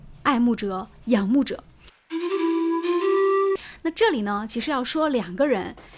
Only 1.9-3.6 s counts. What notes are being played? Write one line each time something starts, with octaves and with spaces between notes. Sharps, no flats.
E4
F4
G4
E4
F4
G4